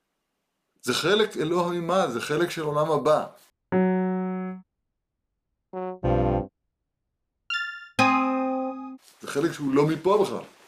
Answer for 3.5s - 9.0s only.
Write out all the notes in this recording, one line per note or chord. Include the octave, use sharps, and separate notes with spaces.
F#3
F#3
B1 G2 F3 C4
F6 A6
C4 G#5 D#6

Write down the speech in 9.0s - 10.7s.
זה חלק שהוא לא מפה בכלל,